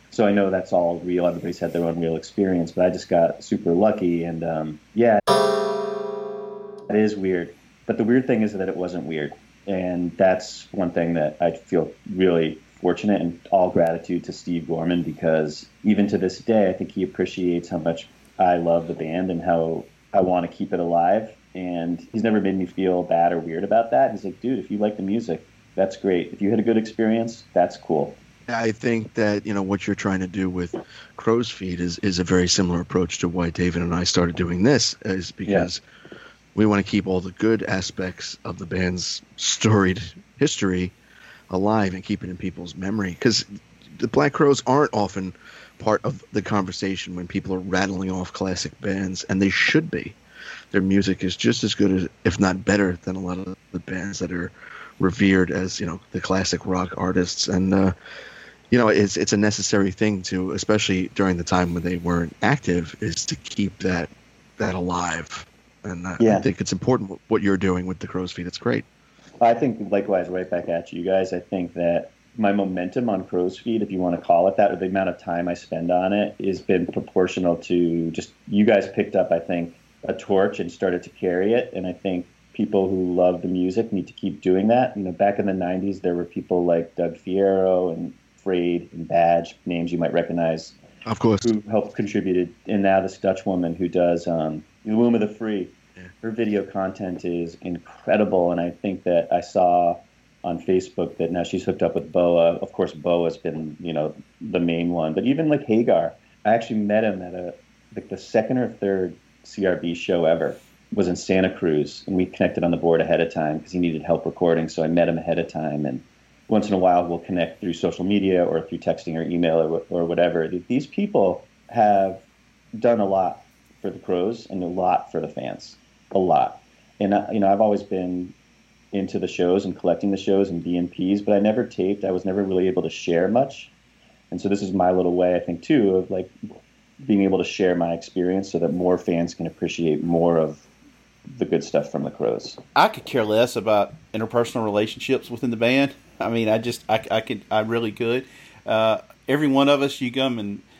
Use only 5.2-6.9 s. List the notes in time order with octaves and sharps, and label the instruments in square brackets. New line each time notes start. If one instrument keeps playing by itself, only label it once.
[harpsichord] C#3 G3 A3 C4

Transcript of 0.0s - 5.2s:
So I know that's all real. Everybody's had their own real experience, but I just got super lucky, and um, yeah,